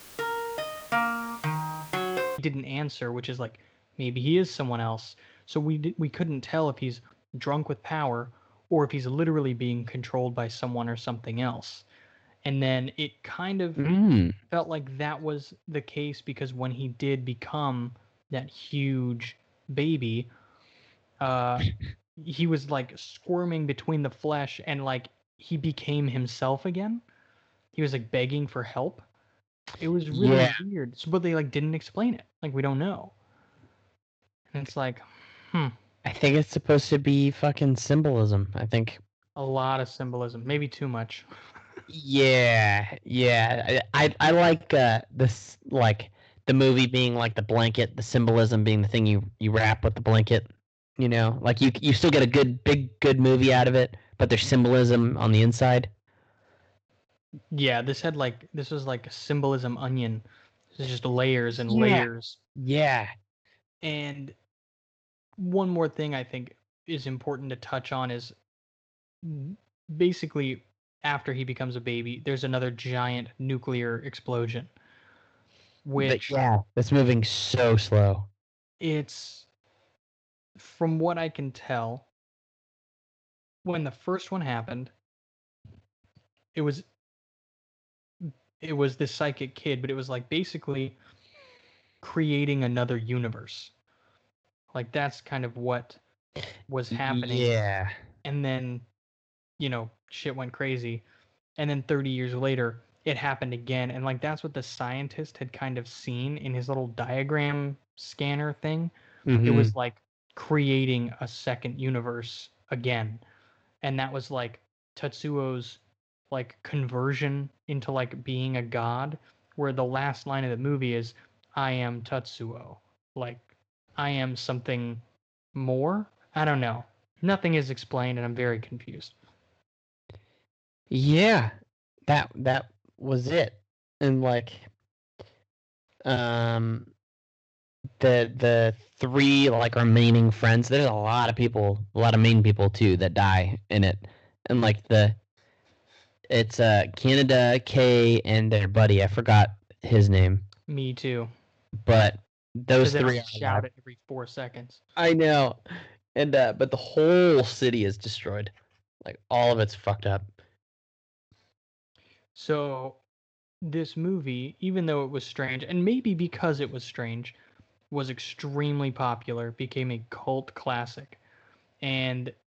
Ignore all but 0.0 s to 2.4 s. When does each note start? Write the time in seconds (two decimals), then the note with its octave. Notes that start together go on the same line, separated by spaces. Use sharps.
0.19 A#4
0.58 D#5
0.92 A#3
1.44 D#3
1.93 F#3
2.17 C5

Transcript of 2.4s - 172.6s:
didn't answer, which is like maybe he is someone else. So we di- we couldn't tell if he's drunk with power or if he's literally being controlled by someone or something else. And then it kind of Mm. felt like that was the case because when he did become that huge baby, uh, he was like squirming between the flesh and like he became himself again. He was like begging for help. It was really Yeah. weird. So, but they like didn't explain it. Like we don't know. And it's like, hmm, I think it's supposed to be fucking symbolism. I think. a lot of symbolism. Maybe too much. Yeah, yeah. I I, I like uh, this like the movie being like the blanket, the symbolism being the thing you you wrap with the blanket. You know, like you you still get a good big good movie out of it, but there's symbolism on the inside. Yeah, this had like this was like a symbolism onion. This is just layers and Yeah. layers. Yeah. And one more thing I think is important to touch on is basically after he becomes a baby, there's another giant nuclear explosion. Which yeah, it's moving so slow. it's from what I can tell, when the first one happened, it was it was this psychic kid, but it was like basically creating another universe. Like that's kind of what was happening. Yeah. And then, you know, shit went crazy. And then 30 years later, it happened again. And like that's what the scientist had kind of seen in his little diagram scanner thing it Mhm. was like creating a second universe again and that was like Tetsuo's like conversion into like being a god where the last line of the movie is i am Tetsuo like i am something more? I don't know. Nothing is explained and i'm very confused. Yeah, that that was it, and like, um, the the three like remaining friends. There's a lot of people, a lot of main people too that die in it, and like the, it's uh Kaneda, Kei and their buddy. I forgot his name, me too. But those three. are shout it every four seconds I know, and uh, but the whole city is destroyed. Like all of it's fucked up. So, this movie, even though it was strange, and maybe because it was strange, was extremely popular, became a cult classic. And